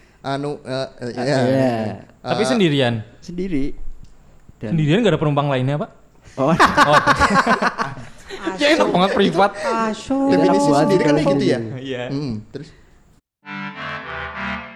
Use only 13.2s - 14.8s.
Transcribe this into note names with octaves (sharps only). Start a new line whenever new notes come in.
D3 G3 D4
F2 D3 A3 C4
D2 C3 E3
D2 C3 G3 A#3